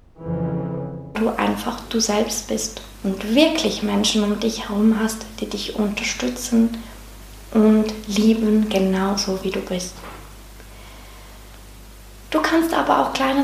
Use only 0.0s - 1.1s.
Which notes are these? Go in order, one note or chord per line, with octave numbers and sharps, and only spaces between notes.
F2 C#3 E3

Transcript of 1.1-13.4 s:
du einfach du selbst bist und wirklich Menschen um dich herum hast, die dich unterstützen und lieben, genauso wie du bist. Du kannst aber auch kleine